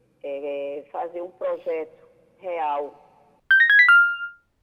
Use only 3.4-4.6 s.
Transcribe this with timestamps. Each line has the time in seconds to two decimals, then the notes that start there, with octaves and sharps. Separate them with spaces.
3.51 G6
3.60 A#6
3.70 G#6
3.79 B6
3.88 F6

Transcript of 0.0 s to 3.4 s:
é, fazer um projeto real